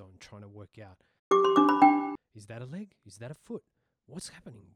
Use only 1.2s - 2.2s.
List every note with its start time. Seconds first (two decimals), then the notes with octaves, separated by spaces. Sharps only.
1.31 G4 D6
1.44 C6
1.56 D4 D6
1.69 B5
1.82 D4 G5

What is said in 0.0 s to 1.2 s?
on trying to work out